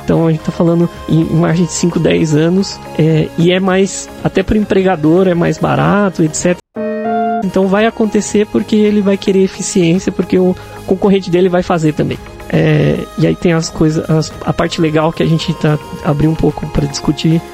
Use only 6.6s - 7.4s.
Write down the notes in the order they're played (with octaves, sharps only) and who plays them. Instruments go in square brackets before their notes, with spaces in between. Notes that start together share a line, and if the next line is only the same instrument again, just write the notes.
[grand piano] A3 [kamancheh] D#5
[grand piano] A3 [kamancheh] F5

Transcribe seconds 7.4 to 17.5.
Então vai acontecer porque ele vai querer eficiência, porque o concorrente dele vai fazer também. É, e aí tem as coisas, as- a parte legal que a gente tá abriu um pouco para discutir.